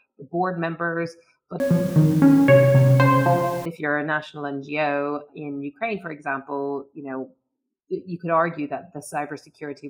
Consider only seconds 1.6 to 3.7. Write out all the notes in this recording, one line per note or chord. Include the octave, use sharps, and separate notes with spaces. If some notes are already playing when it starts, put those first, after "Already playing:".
Already playing: C4 C#5
F3
D#3
C#4
C3 C#5
C3
C#3 C5
F3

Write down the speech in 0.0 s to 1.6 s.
the board members. But